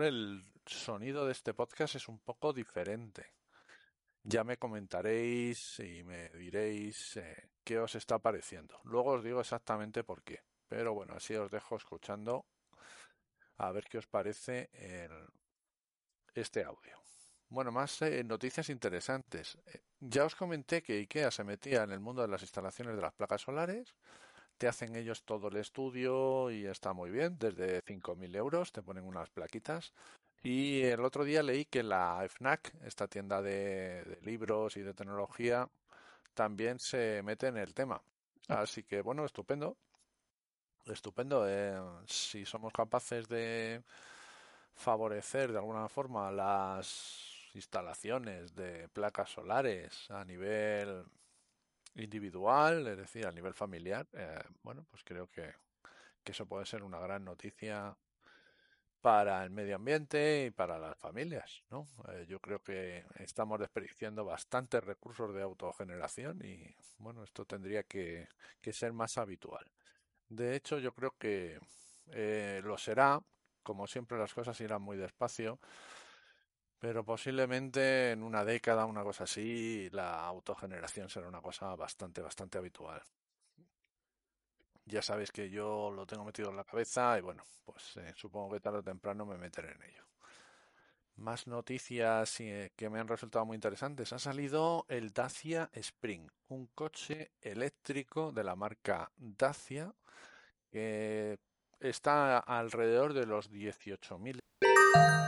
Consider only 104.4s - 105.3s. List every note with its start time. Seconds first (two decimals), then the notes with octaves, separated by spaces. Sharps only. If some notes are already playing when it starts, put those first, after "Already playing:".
104.62 G4 A4 B4 A#5
104.76 D6 D#6 G6 A#6
104.94 D#3 F5
105.09 G6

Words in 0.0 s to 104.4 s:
el sonido de este podcast es un poco diferente. Ya me comentaréis y me diréis eh, qué os está pareciendo. Luego os digo exactamente por qué. Pero bueno, así os dejo escuchando a ver qué os parece este audio. Bueno, más eh, noticias interesantes. Eh, ya os comenté que IKEA se metía en el mundo de las instalaciones de las placas solares. Te hacen ellos todo el estudio y está muy bien. Desde 5.000 euros te ponen unas plaquitas y el otro día leí que la FNAC, esta tienda de, libros y de tecnología, también se mete en el tema. Así que bueno, estupendo. Estupendo. Eh, si somos capaces de favorecer de alguna forma las instalaciones de placas solares a nivel individual, es decir, a nivel familiar, eh, bueno, pues creo que, que eso puede ser una gran noticia para el medio ambiente y para las familias, ¿no? Eh, yo creo que estamos desperdiciando bastantes recursos de autogeneración y, bueno, esto tendría que, ser más habitual. De hecho, yo creo que eh, lo será, como siempre las cosas irán muy despacio, pero posiblemente en una década, una cosa así, la autogeneración será una cosa bastante, bastante habitual. Ya sabéis que yo lo tengo metido en la cabeza y bueno, pues eh, supongo que tarde o temprano me meteré en ello. Más noticias eh, que me han resultado muy interesantes. Ha salido el Dacia Spring, un coche eléctrico de la marca Dacia que está alrededor de los 18.000